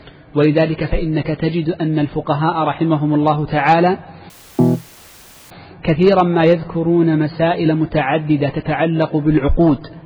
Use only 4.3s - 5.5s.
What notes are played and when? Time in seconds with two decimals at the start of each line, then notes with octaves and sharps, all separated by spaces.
4.59 B2 E3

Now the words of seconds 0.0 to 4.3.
ولذلك فإنك تجد أن الفقهاء رحمهم الله تعالى